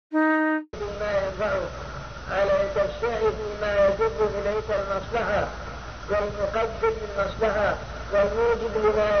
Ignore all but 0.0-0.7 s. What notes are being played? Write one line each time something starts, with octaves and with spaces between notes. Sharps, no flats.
D#4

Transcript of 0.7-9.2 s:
بما ينفعك. عليك السعي بما يجب إليك المصلحة والمقدر للمصلحة والموجب لما